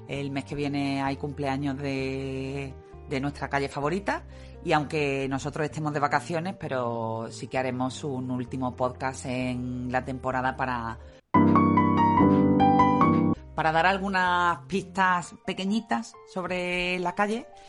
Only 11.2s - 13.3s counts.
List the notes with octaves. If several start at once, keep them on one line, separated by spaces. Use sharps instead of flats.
G2 E3 A#3 E4 B5
C#6
B5
A#5
F#2 D3 G3 B3 B5
G5
B5
G2 E3 A#3 C#6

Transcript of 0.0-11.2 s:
El mes que viene hay cumpleaños de, de nuestra calle favorita. Y aunque nosotros estemos de vacaciones, pero sí que haremos un último podcast en la temporada para,